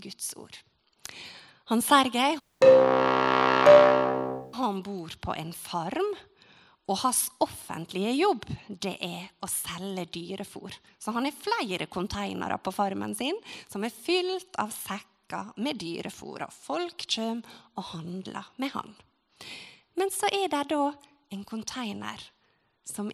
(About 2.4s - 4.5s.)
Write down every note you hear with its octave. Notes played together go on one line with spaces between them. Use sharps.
C2 C5
D5